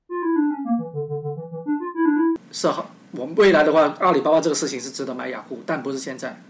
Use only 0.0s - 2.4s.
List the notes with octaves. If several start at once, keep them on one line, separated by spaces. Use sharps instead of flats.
F4
E4
D4
C#4
A#3
E3
D3
D3
D3
E3
E3
D4
F4
E4
D4
E4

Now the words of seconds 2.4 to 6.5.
是好，我们未来的话，阿里巴巴这个事情是值得买雅虎，但不是现在。